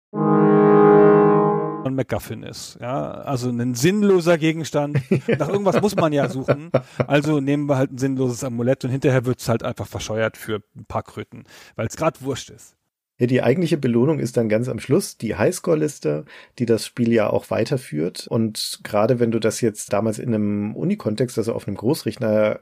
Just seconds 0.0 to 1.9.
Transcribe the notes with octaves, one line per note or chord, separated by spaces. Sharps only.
D#3 E3 G#3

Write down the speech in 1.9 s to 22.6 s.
ein MacGuffin ist. Ja, also ein sinnloser Gegenstand. Nach irgendwas muss man ja suchen. Also nehmen wir halt ein sinnloses Amulett und hinterher wird es halt einfach verscheuert für ein paar Kröten, weil es gerade wurscht ist. Ja, die eigentliche Belohnung ist dann ganz am Schluss die Highscore-Liste, die das Spiel ja auch weiterführt. Und gerade wenn du das jetzt damals in einem Uni-Kontext, also auf einem Großrechner